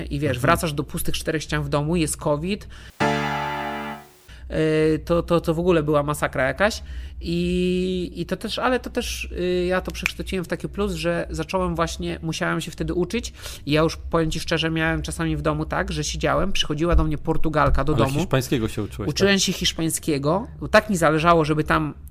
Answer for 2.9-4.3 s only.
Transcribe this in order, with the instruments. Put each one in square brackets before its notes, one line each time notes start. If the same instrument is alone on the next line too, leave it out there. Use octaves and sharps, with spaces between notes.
[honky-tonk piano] D2 D4 A4 F5 G#5